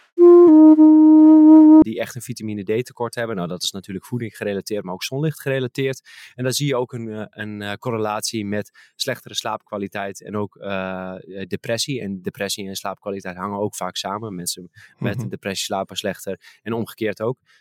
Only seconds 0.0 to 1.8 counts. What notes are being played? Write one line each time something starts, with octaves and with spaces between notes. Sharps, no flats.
F4
D#4
D#4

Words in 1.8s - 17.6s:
die echt een vitamine D tekort hebben. Nou, dat is natuurlijk voeding gerelateerd, maar ook zonlicht gerelateerd. En dan zie je ook een, eh, een uh, correlatie met slechtere slaapkwaliteit en ook uh, depressie. En depressie en slaapkwaliteit hangen ook vaak samen. Mensen met mm depressie slapen slechter en omgekeerd ook.